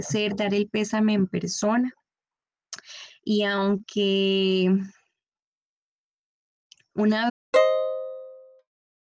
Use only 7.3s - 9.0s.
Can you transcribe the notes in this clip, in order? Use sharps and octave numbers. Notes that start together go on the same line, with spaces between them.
C5 D#5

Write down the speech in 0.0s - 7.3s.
ser dar el pésame en persona. Y aunque una